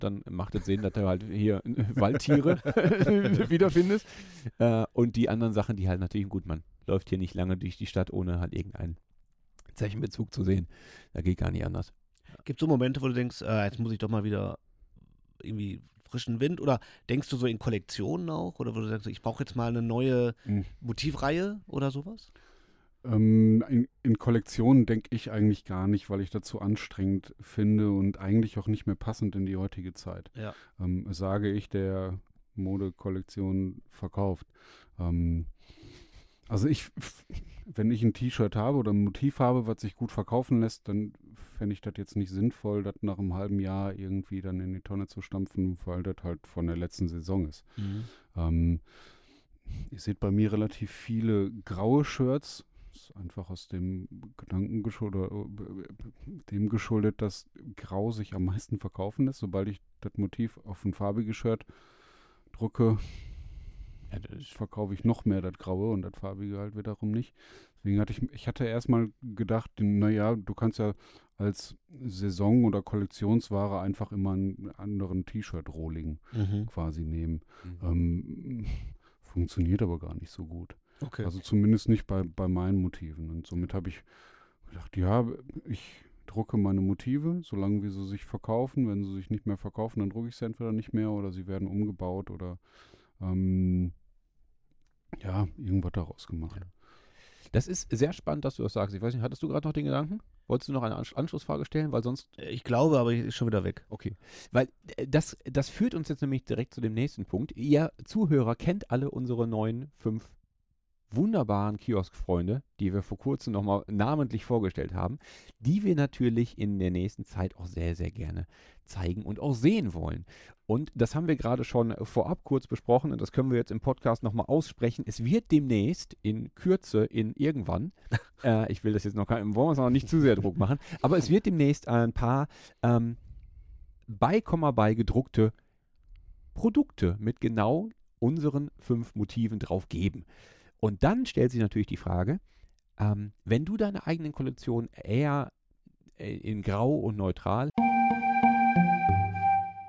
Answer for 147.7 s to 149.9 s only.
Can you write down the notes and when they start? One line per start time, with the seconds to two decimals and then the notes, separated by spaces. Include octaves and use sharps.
147.78 A#3 G5
148.11 A#3
148.43 A#3
148.76 F3
149.09 G2 G5
149.31 G5